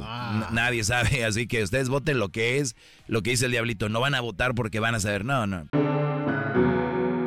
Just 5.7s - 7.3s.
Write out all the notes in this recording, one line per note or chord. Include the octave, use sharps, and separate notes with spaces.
D3 C4 D4 G#4 A4
A2 C#3 F#6
E2 C#3 F#3 B3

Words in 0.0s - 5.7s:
Ah. Nadie sabe, así que ustedes voten lo que es, lo que dice el Diablito. No van a votar porque van a saber, no, no.